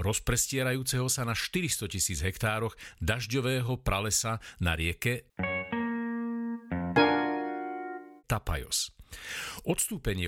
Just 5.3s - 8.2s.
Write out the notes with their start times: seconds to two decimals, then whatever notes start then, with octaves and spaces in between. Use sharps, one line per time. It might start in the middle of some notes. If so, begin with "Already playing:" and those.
5.39 F#2 C#5
5.72 A#3
6.72 F2
6.96 D4 F4 F#4 A#4 G#5